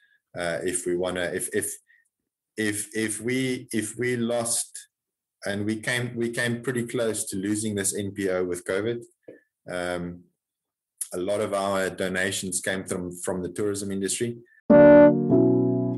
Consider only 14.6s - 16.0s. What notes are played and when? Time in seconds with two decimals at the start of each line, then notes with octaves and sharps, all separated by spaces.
14.70 D3 F#3 A#3 D4
15.30 B2 F#3 C#4 E4